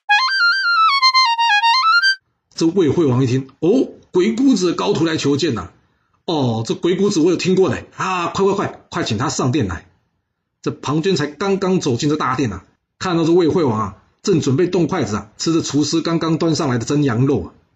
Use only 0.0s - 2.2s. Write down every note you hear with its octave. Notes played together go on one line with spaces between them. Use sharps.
G#5
C6
G6
F6
G6
F6
E6
C#6
C6
C6
A#5
A#5
G#5
A#5
C6
E6
F6
G6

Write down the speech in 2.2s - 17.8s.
这魏惠王一听，哦，鬼谷子高徒来求见呐！哦，这鬼谷子我有听过嘞啊！快快快，快请他上殿来。这庞涓才刚刚走进这大殿啊，看到这魏惠王啊，正准备动筷子啊，吃着厨师刚刚端上来的蒸羊肉啊。